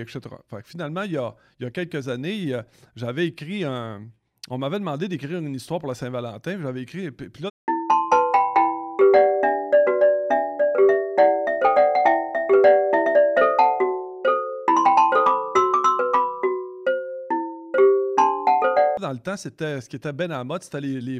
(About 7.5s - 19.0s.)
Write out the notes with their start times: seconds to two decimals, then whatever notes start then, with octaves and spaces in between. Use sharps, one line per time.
7.68 E4
7.90 A5 C6
8.12 B4 A5 C6
8.34 G5 B5
8.56 E4 G5 B5
8.99 G4 B4
9.14 D5 F#5
9.43 D4 E5
9.73 D5
9.87 F#4 B4
10.01 D5
10.30 D4 E5
10.59 D5
10.75 G4 B4
10.89 E5
11.18 E4 D5 F#5
11.47 E5
11.61 A4 C5 G5
11.76 D5 F#5
11.95 F#5
12.05 E4 E5 G5
12.35 E5
12.49 G4 B4
12.64 D5 F#5
12.93 E4 E5
13.06 E5
13.15 D5
13.37 A4 C5 E5
13.59 F#5 A5
13.80 F#4
14.25 A4 C5
14.68 E4 B5
14.76 C6
14.85 G5 B5
14.97 A5 C6
15.12 A4 C5
15.26 B5 D6
15.55 F#4 C6 E6
15.74 D6
15.84 C6 E6
15.99 B4
16.14 B5 D6
16.43 F#4
16.87 C5
17.30 E4
17.74 G4 C5
18.17 D4 A5 C6
18.47 F#5 A5
18.62 A4 C5
18.76 D5 F#5